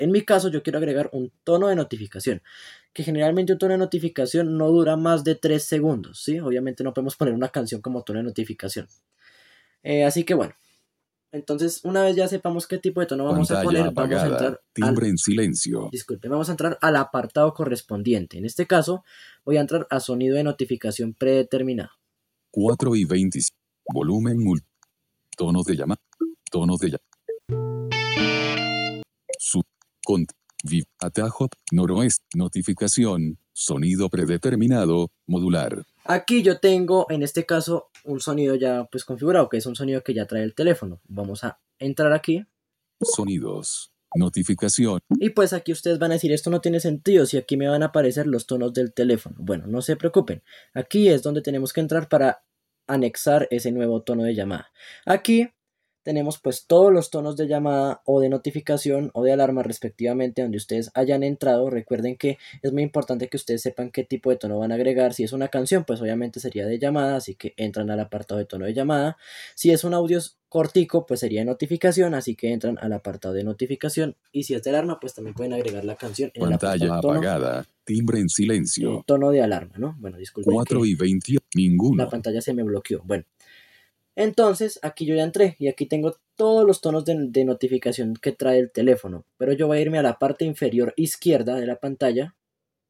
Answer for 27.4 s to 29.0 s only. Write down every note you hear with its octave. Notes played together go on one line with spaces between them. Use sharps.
B2 A4
A4
A3 D#4 D5 F#5
F5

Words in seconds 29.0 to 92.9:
sub, cont, viv, atajo, noroeste, notificación, sonido predeterminado, modular. Aquí yo tengo, en este caso, un sonido ya pues configurado, que es un sonido que ya trae el teléfono. Vamos a entrar aquí. Sonidos. Notificación. Y pues aquí ustedes van a decir, esto no tiene sentido si aquí me van a aparecer los tonos del teléfono. Bueno, no se preocupen. Aquí es donde tenemos que entrar para anexar ese nuevo tono de llamada. Aquí tenemos pues todos los tonos de llamada o de notificación o de alarma respectivamente donde ustedes hayan entrado. Recuerden que es muy importante que ustedes sepan qué tipo de tono van a agregar. Si es una canción pues obviamente sería de llamada, así que entran al apartado de tono de llamada. Si es un audio cortico pues sería de notificación, así que entran al apartado de notificación. Y si es de alarma pues también pueden agregar la canción en Pantalla apagada, timbre en silencio. tono de alarma, ¿no? Bueno, disculpen. 4 y 20, ninguno. La pantalla se me bloqueó. Bueno. Entonces, aquí yo ya entré y aquí tengo todos los tonos de, notificación que trae el teléfono. Pero yo voy a irme a la parte inferior izquierda de la pantalla.